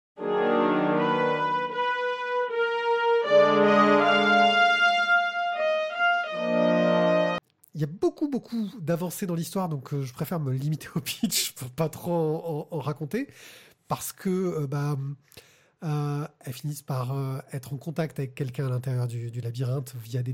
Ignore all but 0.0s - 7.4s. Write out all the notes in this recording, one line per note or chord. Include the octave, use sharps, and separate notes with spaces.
D#3 F#3 A#3 D4 G#4
B4
B4
A#4
D3 G#3 D4 D5
D#5
F5
D#5
F5
F3 A#3 D4 D#5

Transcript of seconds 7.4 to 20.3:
Il y a beaucoup, beaucoup d'avancées dans l'histoire, donc euh, je préfère me limiter au pitch pour pas trop en, raconter. Parce que, euh, bah, euh, elles finissent par être en contact avec quelqu'un à l'intérieur du, labyrinthe via des